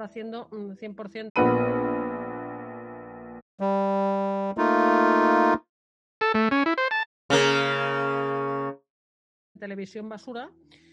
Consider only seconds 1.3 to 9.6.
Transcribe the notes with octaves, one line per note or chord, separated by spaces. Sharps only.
A#1 A#2 B3 F#5 B5 D#7
G3
A3 A#3 D#4 F4
A4
A3
C#4
E4
C5
A5
C#3 A#3